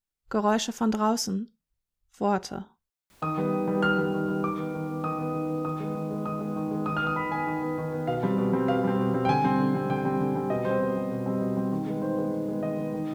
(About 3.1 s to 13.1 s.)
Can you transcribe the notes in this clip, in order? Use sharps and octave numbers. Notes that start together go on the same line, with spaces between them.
D#3 D#6
G3 B3
D#3
G3 B3
D#3 F6
G3 B3
D#3
G3 B3
D#3 D6
B3
D#3
B3
D#3 D#6
B3
D#3
B3
D#3 D#6
G#3 B3
D#3
G#3 B3
D#3 D#6
G#3 B3
D#3
G#3 B3
D#3 D#6
F6
B3
D#6
D#3 B5
B3 G#5
D#3
B3
D#3
B3
B2 F5
G3 C4
B2
G3 C4
B2 F5
G3 C4
B2
G3 C4
G5
D3 G#5
G3 C4
D3
G3 C4
D3 G5
G3 C4
D3
G3 C4
B2 D#5
G3 C4 C5
B2
G3 C4
B2
G3 C4
B2
G3 C4
D#3
G#3 B3
D#3 C5
G#3 B3
D#3
G#3 B3
D#3 D#5
G#3 B3
D#3